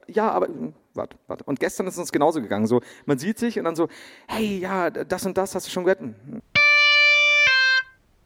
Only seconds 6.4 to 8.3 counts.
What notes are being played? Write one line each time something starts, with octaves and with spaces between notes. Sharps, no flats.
D5
C5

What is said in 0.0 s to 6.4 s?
Ja, aber hm, warte, warte. Und gestern ist es uns genauso gegangen. So, man sieht sich und dann so, hey, ja, das und das hast du schon gehört. Hm,